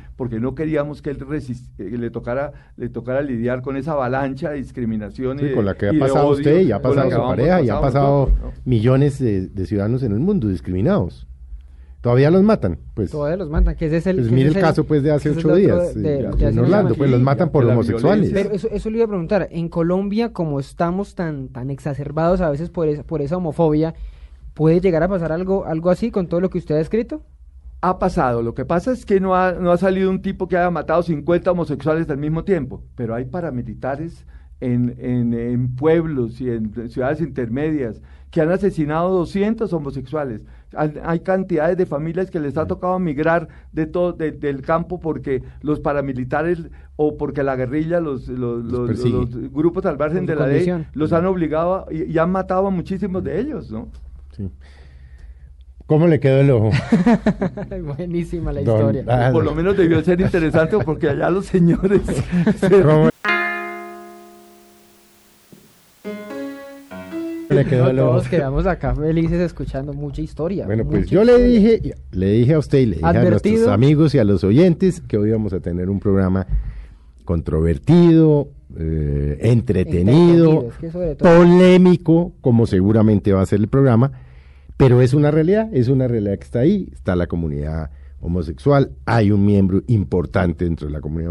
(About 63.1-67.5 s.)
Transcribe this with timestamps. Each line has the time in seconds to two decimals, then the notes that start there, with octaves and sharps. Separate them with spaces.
63.25 G#3 F4
66.05 G#3
66.30 C#4
66.91 F#2
67.11 E4